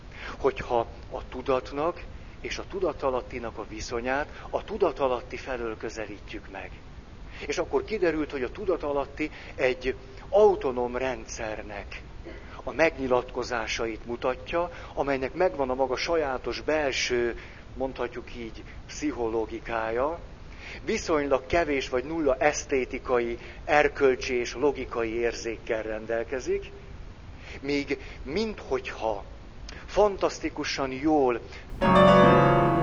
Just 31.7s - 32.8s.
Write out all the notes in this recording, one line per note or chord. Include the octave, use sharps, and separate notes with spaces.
G#1 F#2 C#3 F#3 C#5
D5
B4 C#5
E2 C#3 F3
E3